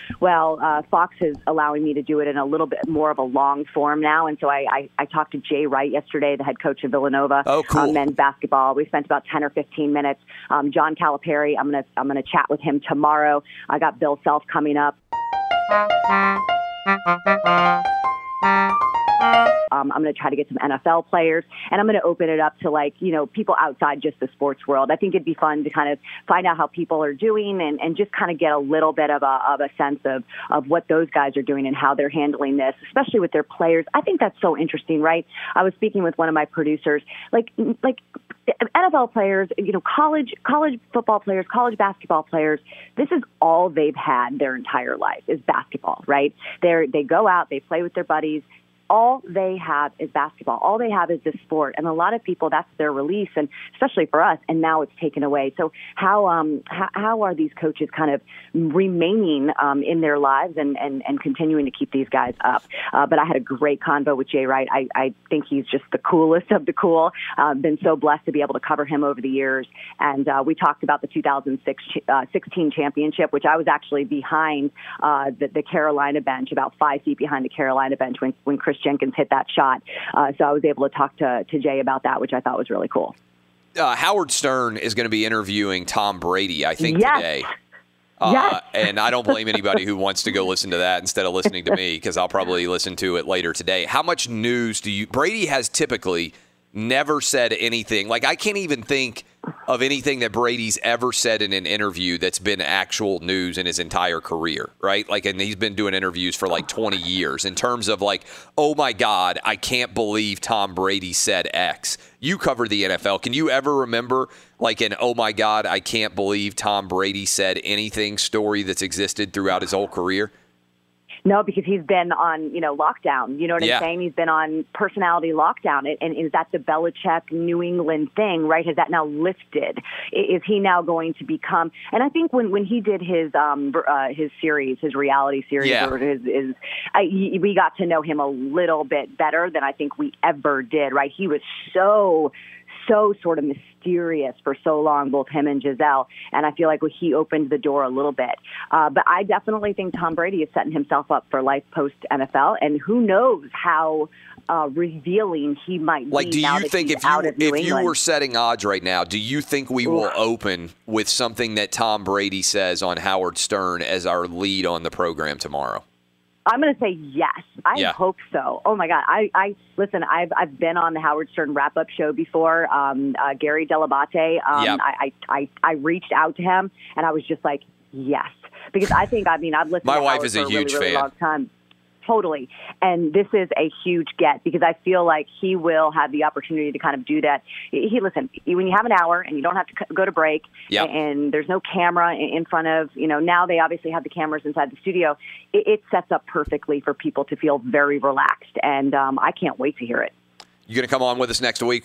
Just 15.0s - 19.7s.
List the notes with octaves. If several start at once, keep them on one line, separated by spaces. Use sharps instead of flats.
A#5
G5
F5
G#3 D#5
F5
A#5
G3 C6
C6
C6
F5
G3
F3
G3 D#5
F3 F5
F5
G5
G5
C6
G3 A#5
A#5
D6
C6
A#5
G#5
A#3 G5
F5
D#5